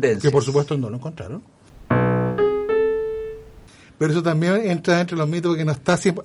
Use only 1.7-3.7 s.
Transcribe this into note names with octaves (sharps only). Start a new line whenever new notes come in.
B1
G#4
A4